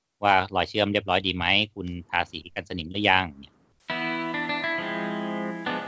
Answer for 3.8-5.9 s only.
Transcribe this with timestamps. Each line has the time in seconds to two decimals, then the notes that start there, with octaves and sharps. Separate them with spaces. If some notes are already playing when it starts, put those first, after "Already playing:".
3.90 E3 B3 E4
4.34 D4
4.49 D4
4.64 E4
4.78 F3 G#3 C4
5.66 F3 G#3 B3 D4